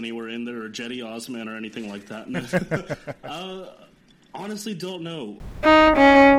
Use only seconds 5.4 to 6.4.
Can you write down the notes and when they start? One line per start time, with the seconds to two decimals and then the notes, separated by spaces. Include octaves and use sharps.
5.64 D#4
5.97 C#4